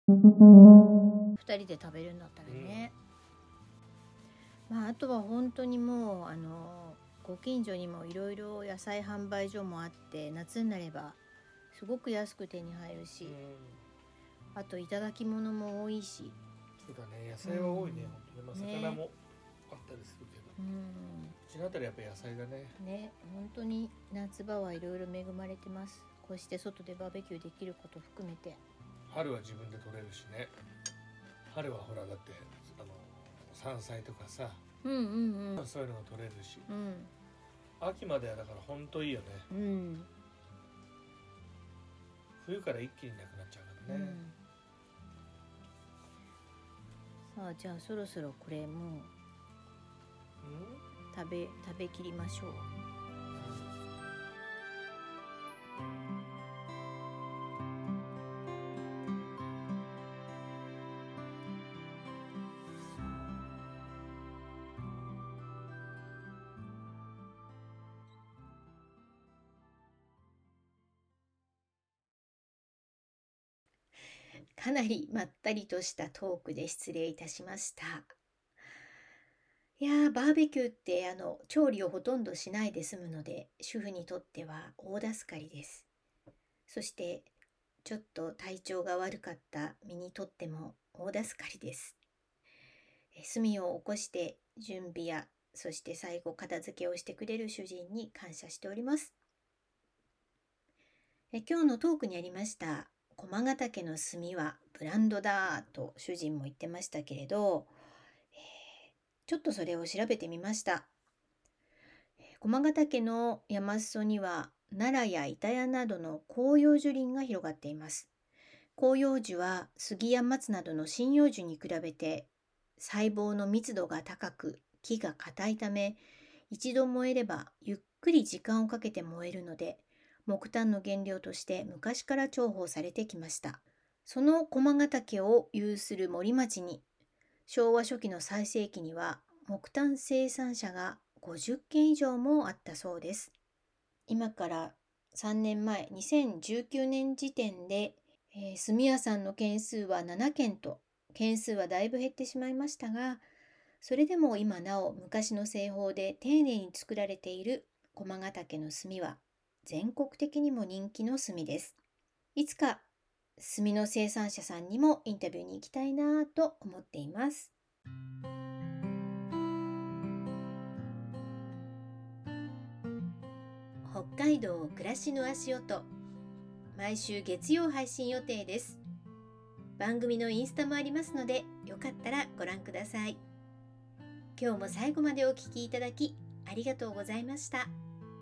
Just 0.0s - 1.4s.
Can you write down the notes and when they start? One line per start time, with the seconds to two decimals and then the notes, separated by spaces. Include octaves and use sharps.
0.08 G3
0.24 G#3
0.40 G#3
0.53 G3
0.65 G#3